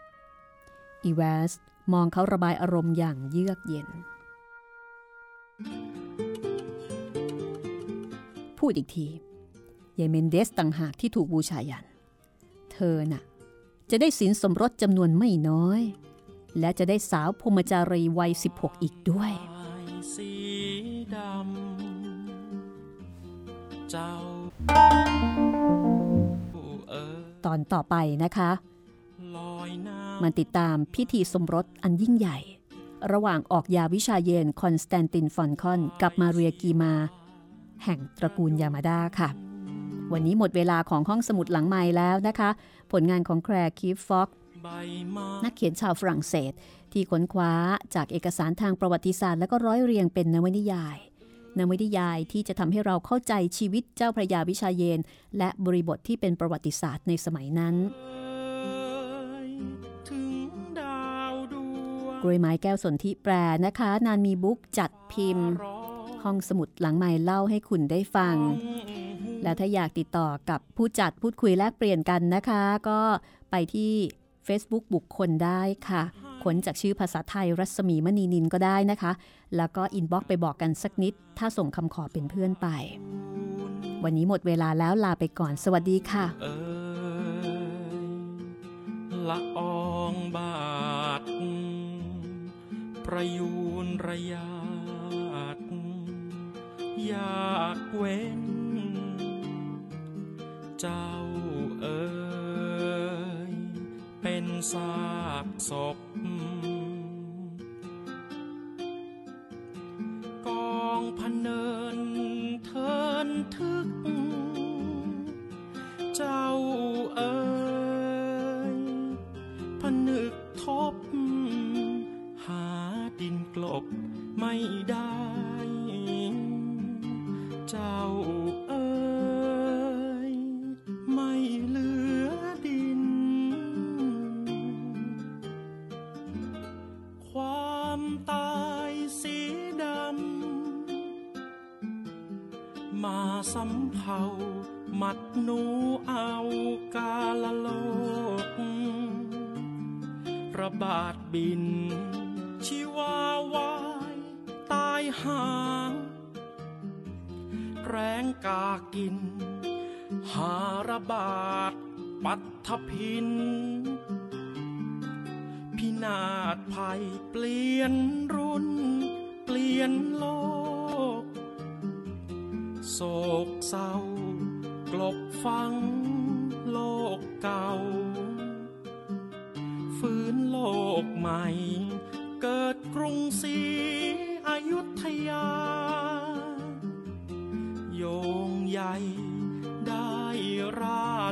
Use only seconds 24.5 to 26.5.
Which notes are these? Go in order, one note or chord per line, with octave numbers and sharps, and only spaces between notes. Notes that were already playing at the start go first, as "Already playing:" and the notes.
D#2
D4
D#2 D#4
D4 D#4
D#2 F4
A#3
D4
D4
F3
A#3
F3
G2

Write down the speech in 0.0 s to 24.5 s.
อีเวสมองเขาระบายอารมณ์อย่างเยือกเย็นพูดอีกทียายเมนเดสต่างหากที่ถูกบูชายันเธอน่ะจะได้สินสมรสจำนวนไม่น้อย และจะได้สาวพมจารีวัย 16 อีกด้วย สีดำเจ้า